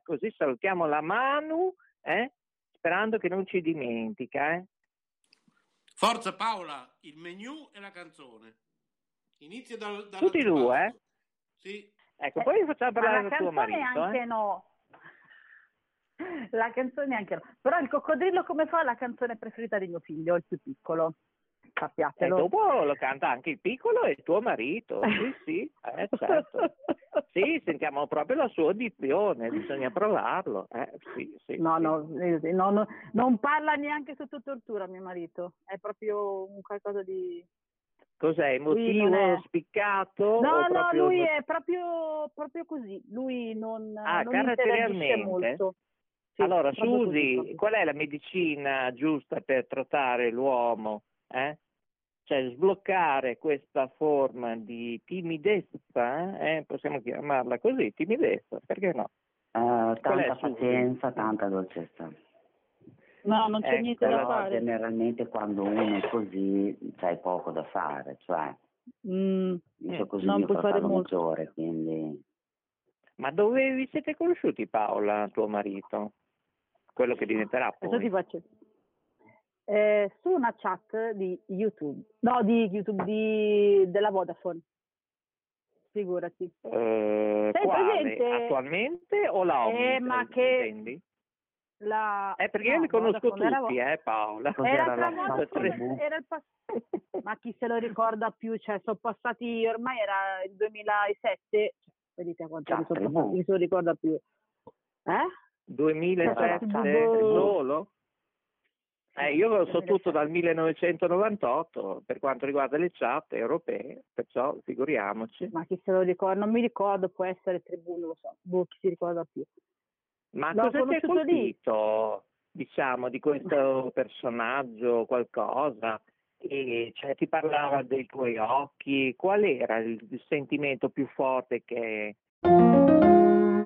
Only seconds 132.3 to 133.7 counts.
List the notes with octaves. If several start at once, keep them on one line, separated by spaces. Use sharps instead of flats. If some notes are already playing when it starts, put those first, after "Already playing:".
F3 F4
A#3
C#4
D#4
G#3 F4